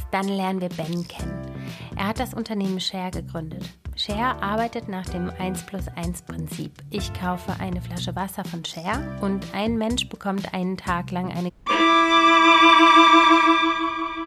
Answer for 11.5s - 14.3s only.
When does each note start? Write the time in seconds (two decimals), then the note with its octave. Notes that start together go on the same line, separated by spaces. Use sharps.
11.67 E4 D6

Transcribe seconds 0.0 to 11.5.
Dann lernen wir Ben kennen. Er hat das Unternehmen Share gegründet. Share arbeitet nach dem 1 plus 1 Prinzip. Ich kaufe eine Flasche Wasser von Share und ein Mensch bekommt einen Tag lang eine